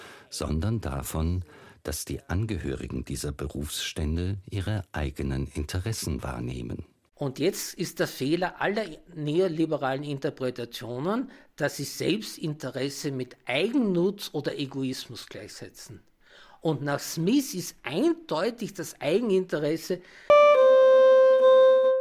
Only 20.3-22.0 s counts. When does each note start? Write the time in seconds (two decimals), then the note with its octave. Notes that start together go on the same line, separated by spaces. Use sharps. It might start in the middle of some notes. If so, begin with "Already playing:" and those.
Already playing: D5
20.56 C5
21.41 C5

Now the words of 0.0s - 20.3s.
sondern davon, dass die Angehörigen dieser Berufsstände ihre eigenen Interessen wahrnehmen. Und jetzt ist der Fehler aller neoliberalen Interpretationen, dass sie Selbstinteresse mit Eigennutz oder Egoismus gleichsetzen. Und nach Smith ist eindeutig das Eigeninteresse